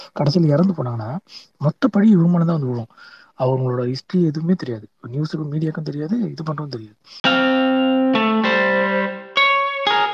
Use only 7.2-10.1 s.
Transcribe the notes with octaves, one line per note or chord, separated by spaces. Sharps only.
C4 F5
A3
G3 C5
C#5
G#4 A#4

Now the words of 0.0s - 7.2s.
கடைசியில் இறந்து போனாங்கன்னா மொத்த பழி இவங்க தான் வந்து விழும். அவங்களோட ஹிஸ்ட்ரி எதுவுமே தெரியாது. நியூஸுக்கும் மீடியாக்கும் தெரியாது இது பண்ணவும் தெரியாது.